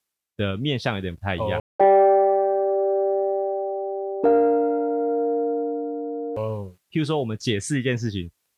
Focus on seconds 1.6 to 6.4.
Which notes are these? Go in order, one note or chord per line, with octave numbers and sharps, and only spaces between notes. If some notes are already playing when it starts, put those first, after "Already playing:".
G4 D5 G5
D4 A#4 F5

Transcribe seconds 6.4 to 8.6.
Oh. 譬如说，我们解释一件事情，